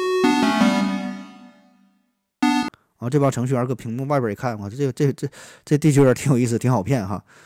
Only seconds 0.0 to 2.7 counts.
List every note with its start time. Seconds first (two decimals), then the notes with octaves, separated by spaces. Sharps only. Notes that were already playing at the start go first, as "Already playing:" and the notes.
Already playing: F#4
0.24 B3 D4
0.43 A3 C#4
0.61 G3 B3
2.42 B3 D4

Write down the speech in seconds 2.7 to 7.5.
啊，这帮程序员搁屏幕外边一看，我这这这这地球人挺有意思，挺好骗哈。